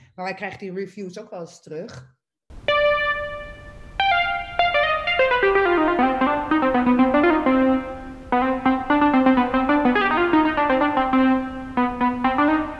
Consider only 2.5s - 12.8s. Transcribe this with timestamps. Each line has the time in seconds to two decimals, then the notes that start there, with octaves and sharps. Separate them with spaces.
2.68 D5
4.00 G5
4.11 F5
4.59 F5
4.74 D5
4.83 D#5
5.07 F5
5.19 C5
5.31 B4
5.43 G4
5.55 G4
5.65 F4
5.77 D#4
5.88 F4
5.99 B3
6.03 C4
6.21 C4
6.27 D4
6.51 D#4
6.62 C4
6.74 B3
6.86 B3
6.99 C4
7.14 D4
7.23 F4
7.30 D#4
7.46 C4
8.32 B3
8.42 C4
8.66 C4
8.90 D4
9.01 D4
9.14 C4
9.26 C4
9.37 B3
9.54 C4
9.69 D4
9.85 B3
9.95 G#4
10.01 G4
10.11 D#4
10.17 F4
10.33 D#4
10.45 D#4
10.57 D4
10.70 C4
10.81 D4
10.97 C4
11.13 C4
11.77 B3
12.01 B3
12.24 C4
12.38 D4
12.48 D#4